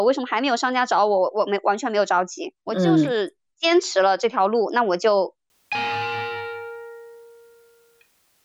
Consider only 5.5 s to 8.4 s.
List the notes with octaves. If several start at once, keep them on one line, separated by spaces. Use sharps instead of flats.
A#4 G#5